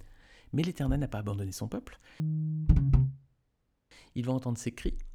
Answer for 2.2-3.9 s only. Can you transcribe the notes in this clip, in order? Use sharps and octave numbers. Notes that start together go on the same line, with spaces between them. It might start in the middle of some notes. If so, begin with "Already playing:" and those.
Already playing: D#3
D3
C#3
C3